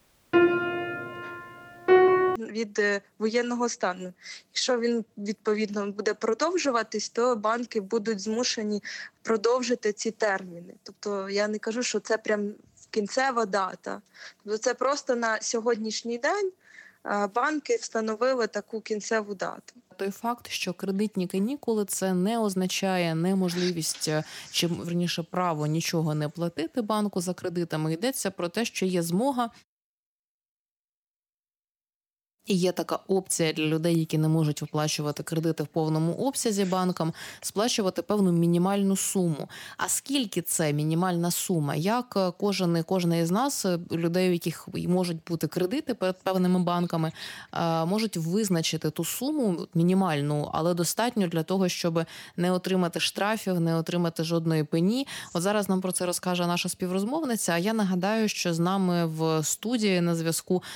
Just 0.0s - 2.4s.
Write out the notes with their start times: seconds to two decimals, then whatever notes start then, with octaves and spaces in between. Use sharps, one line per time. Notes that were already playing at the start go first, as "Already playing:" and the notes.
0.33 F4
1.88 F#4
2.08 F#4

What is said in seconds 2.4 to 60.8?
від е, воєнного стану. Якщо він відповідно буде продовжуватись, то банки будуть змушені продовжити ці терміни. Тобто я не кажу, що це прям кінцева дата. Тобто це просто на сьогоднішній день е, банки встановили таку кінцеву дату. Той факт, що кредитні канікули це не означає неможливість е, чи верніше право нічого не платити банку за кредитами. Йдеться про те, що є змога і є така опція для людей, які не можуть виплачувати кредити в повному обсязі банкам, сплачувати певну мінімальну суму. А скільки це мінімальна сума? Як е, кожен і із нас, е, людей, у яких можуть бути кредити перед певними банками, е, можуть визначити ту суму мінімальну, але достатньо для того, щоб не отримати штрафів, не отримати жодної пені. От зараз нам про це розкаже наша співрозмовниця. А я нагадаю, що з нами в студії на зв'язку